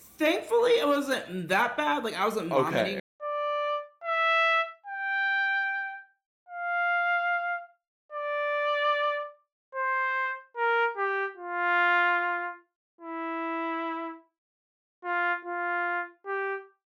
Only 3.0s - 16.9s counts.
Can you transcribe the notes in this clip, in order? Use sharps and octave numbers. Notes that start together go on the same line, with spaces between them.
D5
E5
G5
F5
D5
C5
A#4
G4
F4
E4
F4
F4
G4